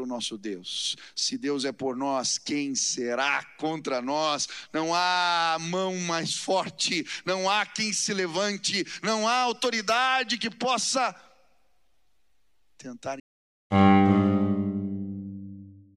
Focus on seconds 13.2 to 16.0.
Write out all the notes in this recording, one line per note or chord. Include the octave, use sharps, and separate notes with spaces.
G2
G#2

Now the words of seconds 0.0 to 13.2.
o nosso Deus? Se Deus é por nós, quem será contra nós? Não há mão mais forte, não há quem se levante, não há autoridade que possa tentar